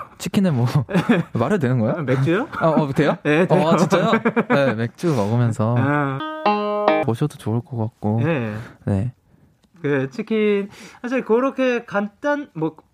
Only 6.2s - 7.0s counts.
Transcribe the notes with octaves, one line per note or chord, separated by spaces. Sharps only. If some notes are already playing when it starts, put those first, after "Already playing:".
Already playing: D#4
G#3
D#3